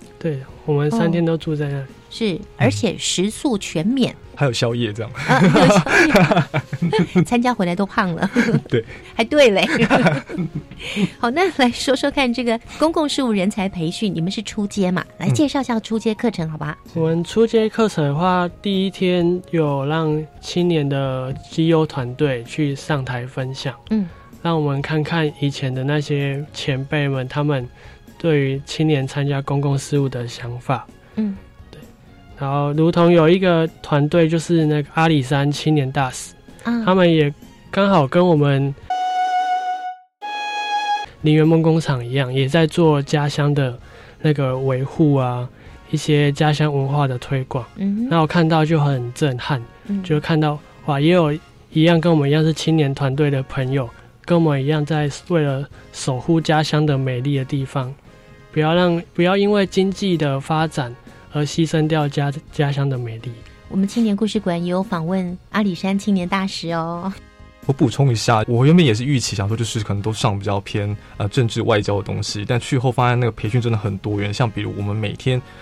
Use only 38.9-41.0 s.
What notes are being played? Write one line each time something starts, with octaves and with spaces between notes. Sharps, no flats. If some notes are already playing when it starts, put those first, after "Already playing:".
Already playing: F#5
G#5